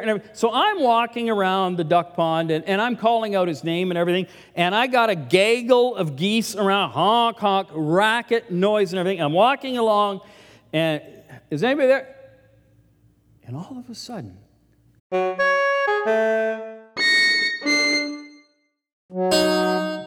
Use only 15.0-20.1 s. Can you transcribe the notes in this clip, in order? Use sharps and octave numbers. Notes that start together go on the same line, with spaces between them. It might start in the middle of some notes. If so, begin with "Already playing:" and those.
F#3
C#5
G#4
A3
A#6 C#7
D4 C7
F#3
D#4